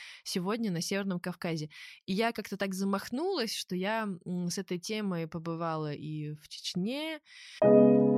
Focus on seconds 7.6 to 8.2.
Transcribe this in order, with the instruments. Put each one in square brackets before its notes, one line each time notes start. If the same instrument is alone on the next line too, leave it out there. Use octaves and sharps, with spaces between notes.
[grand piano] C#3 G#3 B3 D#5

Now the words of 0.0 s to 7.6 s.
сегодня на Северном Кавказе. И я как-то так замахнулась, что я с этой темой побывала и в Чечне,